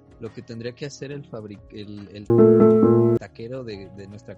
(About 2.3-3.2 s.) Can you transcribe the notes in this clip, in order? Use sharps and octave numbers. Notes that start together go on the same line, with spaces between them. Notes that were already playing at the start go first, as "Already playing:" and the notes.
Already playing: A#2
A3
A3
A#2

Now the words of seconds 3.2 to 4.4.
taquero de, nuestra